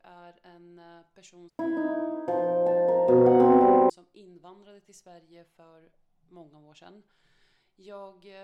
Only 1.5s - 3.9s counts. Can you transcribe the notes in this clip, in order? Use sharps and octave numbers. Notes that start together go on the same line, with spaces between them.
E4
D#4
F3
A5
A#4
B2
F#5
C4
G3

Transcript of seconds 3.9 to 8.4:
som invandrade till Sverige för många år sedan. Jag